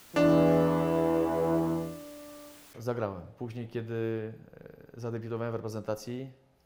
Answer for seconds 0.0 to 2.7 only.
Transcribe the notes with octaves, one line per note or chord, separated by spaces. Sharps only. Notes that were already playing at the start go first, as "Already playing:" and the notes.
E2 E3 D4